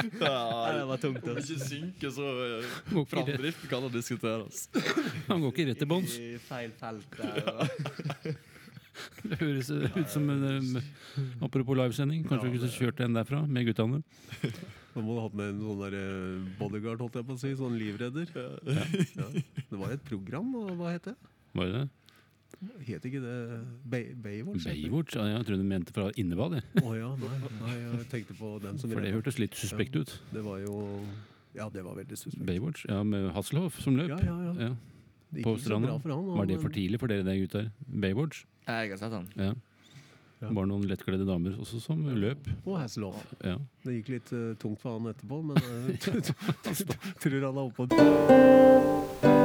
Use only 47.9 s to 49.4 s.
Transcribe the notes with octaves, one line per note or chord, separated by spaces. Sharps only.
E4
F#2 D3 G3 D4
C4
D3 G3 B3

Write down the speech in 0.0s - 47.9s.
Ja, det var tungt, Om ikke synker, så rett- framdrift kan det diskuteres. Han går ikke rett til bunns. I feil felt der. Det høres ut som en eh, Apropos livesending, kanskje vi kunne kjørt en derfra med guttene? Da må du ha hatt med en sånn der eh, bodyguard, holdt jeg på å si. Sånn livredder. Ja. Det var et program, og hva het det? Var det det? Het ikke det Bay Baywatch? Baywatch? Ja, jeg trodde du mente fra innebad, jeg. Å ja, nei, nei, jeg tenkte på den som For det hørtes litt suspekt ut. Det var jo Ja, det var veldig suspekt. Baywatch? Ja, med Hasselhoff som løp? Ja, ja, ja. Ja. Det gikk På ikke så stranda? bra for han, han, Var det for tidlig for dere der ute? Baywatch? Jeg har sett han. Ja. Ja. Bare noen lettkledde damer også som løp. Og Hasselhoff. Ja. Det gikk litt eh, tungt for han etterpå, men uh, tror han er oppe og